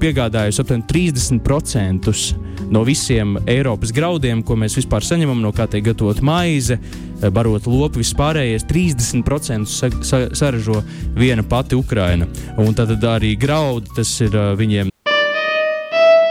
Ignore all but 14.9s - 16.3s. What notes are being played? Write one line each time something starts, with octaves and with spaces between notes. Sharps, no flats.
D5
D#5
E5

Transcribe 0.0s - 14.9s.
piegādājusi aptuveni 30% no visiem Eiropas graudiem, ko mēs vispār saņemam, no kā tiek gatavot maize, barot lopu, vispārējais 30% sa sa saražo viena pati Ukraina. Un tad arī graudi, tas ir uh, viņiem,